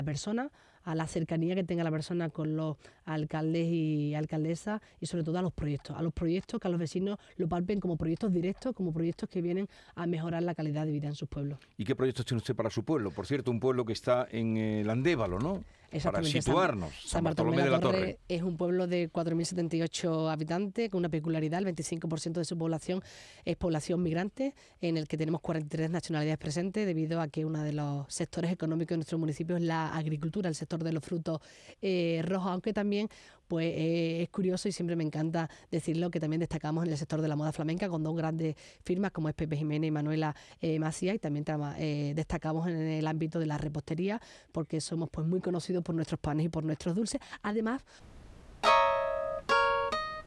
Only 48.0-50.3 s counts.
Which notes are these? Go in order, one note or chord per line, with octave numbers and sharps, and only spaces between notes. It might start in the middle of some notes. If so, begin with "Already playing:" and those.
C#5 D#5 E5 A#5
A#4 C#5
D#5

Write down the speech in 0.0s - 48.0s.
persona, a la cercanía que tenga la persona con los alcaldes y alcaldesas y sobre todo a los proyectos, a los proyectos que a los vecinos lo palpen como proyectos directos, como proyectos que vienen a mejorar la calidad de vida en sus pueblos. ¿Y qué proyectos tiene usted para su pueblo? Por cierto, un pueblo que está en el Andévalo, ¿no? Para situarnos. San, Bartolomé, de la Torre, es un pueblo de 4.078 habitantes con una peculiaridad, el 25% de su población es población migrante, en el que tenemos 43 nacionalidades presentes debido a que uno de los sectores económicos de nuestro municipio es la agricultura, el sector de los frutos eh, rojos, aunque también pues eh, es curioso y siempre me encanta decirlo que también destacamos en el sector de la moda flamenca con dos grandes firmas como es Pepe Jiménez y Manuela eh, y también destacamos en el ámbito de la repostería porque somos pues muy conocidos por nuestros panes y por nuestros dulces, además